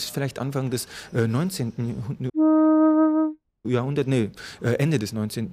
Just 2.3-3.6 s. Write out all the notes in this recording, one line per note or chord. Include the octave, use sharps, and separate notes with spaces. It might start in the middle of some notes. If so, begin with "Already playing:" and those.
D#4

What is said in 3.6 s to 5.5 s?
Jahrhunderts, nee, äh, Ende des 19.